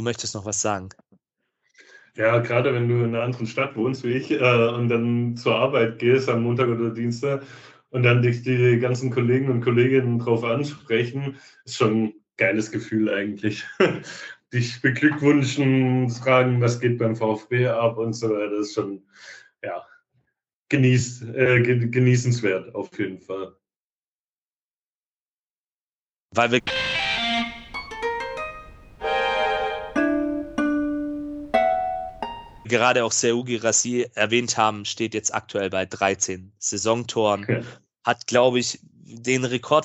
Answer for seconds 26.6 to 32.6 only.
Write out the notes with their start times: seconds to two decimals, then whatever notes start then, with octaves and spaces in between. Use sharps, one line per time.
26.68 E2 C5
26.95 E4 G5
27.17 A#3 F5
27.74 C#6
27.91 A4
28.02 A#4
28.20 C5
28.37 D#5
29.02 A4 A#4 C5 D#5 G5 G#5
29.96 D4 E4
30.58 D4
31.54 E5 F#5
32.22 A#5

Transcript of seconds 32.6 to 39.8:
gerade auch Seugi Rassi erwähnt haben, steht jetzt aktuell bei 13 Saisontoren. Ja. Hat, glaube ich, den Rekord